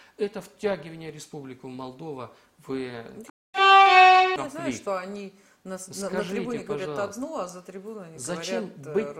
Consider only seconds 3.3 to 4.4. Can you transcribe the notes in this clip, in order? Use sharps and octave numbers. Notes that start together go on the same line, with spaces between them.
G4
F#4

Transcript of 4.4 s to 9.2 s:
Я знаю, что они на, Скажите, на трибуне говорят одно, а за трибуной они Зачем говорят быть ровно...